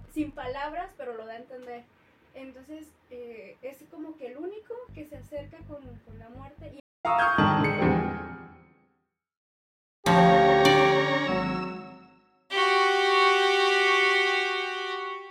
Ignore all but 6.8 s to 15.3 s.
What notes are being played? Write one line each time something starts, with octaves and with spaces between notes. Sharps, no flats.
F5 A#5 C#6 D#6 E6
C#6 D#6 F6 G6 G#6
G#2 D3 D#3 D#5 A5 F#7
D3 G#3 C#7
E2 F3 G3 C4
G#5
D2 F3 C#4 G4 C#5 A#5
D3 D5
G#1 F#3 E6
F#4 G4